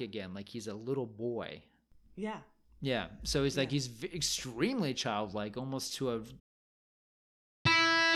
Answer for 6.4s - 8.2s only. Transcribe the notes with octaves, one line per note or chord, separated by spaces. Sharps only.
E4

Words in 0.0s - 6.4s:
again, like he's a little boy. Yeah. Yeah, so he's like he's v- extremely childlike, almost to a